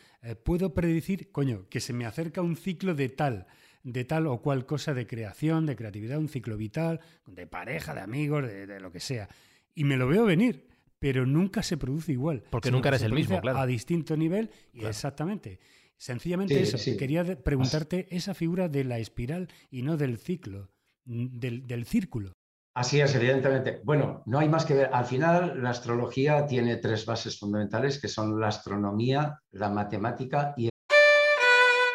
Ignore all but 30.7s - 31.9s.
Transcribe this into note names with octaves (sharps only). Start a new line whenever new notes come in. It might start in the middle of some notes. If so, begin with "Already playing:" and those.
D5
B4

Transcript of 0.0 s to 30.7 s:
eh, puedo predecir, coño, que se me acerca un ciclo de tal, de tal o cual cosa de creación, de creatividad, un ciclo vital, de pareja, de amigos, de, lo que sea. Y me lo veo venir, pero nunca se produce igual. Porque nunca eres el mismo, claro. A distinto nivel, y exactamente. Sencillamente eso. Quería preguntarte esa figura de la espiral y no del ciclo, del, del círculo. Así es, evidentemente. Bueno, no hay más que ver. Al final, la astrología tiene tres bases fundamentales que son la astronomía, la matemática y